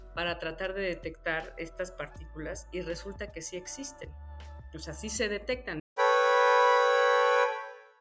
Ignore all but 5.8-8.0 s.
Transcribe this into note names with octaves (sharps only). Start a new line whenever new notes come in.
A4 B4 C#5 G5 B5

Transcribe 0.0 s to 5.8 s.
para tratar de detectar estas partículas y resulta que sí existen. O sea, sí se detectan.